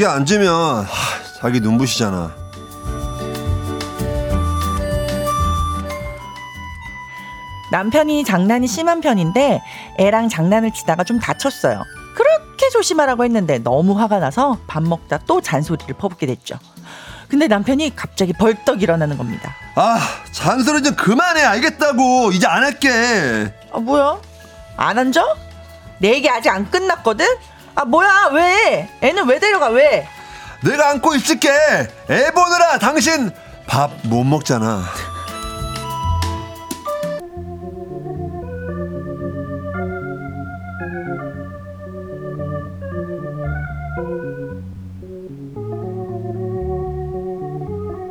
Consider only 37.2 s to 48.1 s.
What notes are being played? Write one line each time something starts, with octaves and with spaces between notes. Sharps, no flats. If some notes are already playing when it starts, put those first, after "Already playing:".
Already playing: F4
F2
F#3
D3
F#4
F2 F4
F2 B4
F3 D5
C#3
F#2
F#2
F#3 F5
C#3
F#2
F#2
F3 G#5
F#5
C#3 F5
D5
F#2
F#2
F#3
D3
F#2 D5
F#2
C#5
F3 D5
D3
D2 F5
F#5
F5
D2
F3 B4
C#3
F#2
F#2
F#3
C#3
A2 G#4
F4
F#3 F#4
A2 F4
F#3 F#4
D2
D2
F#3
D3
F#4
F#2 G#4
F4
F#4